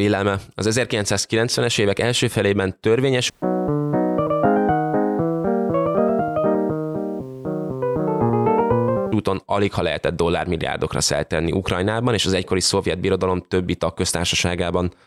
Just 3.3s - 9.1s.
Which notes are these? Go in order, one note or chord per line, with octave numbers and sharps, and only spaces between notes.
F#3 B3 D#4
D3
F#3 B3 D#4
D#3 D5
D5
G#3 C4 D#4 F5
G5
D#3 F#5
G#3 C4 D#4
E3
G3 A#3
E3 C#5
D5
G3 A#3 D#5
E5
D#3 F5
D#5
G3 A#3 D#4
D#3
G3 A#3 D#4
C3
D#3 F#3
C3
B4
D#3 F#3
A4
A#2 G#4
G#4
G3 A#3 D#4 A4
A#4
A#2 B4
C5
G3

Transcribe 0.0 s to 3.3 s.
vélelme, az 1990-es évek első felében törvényes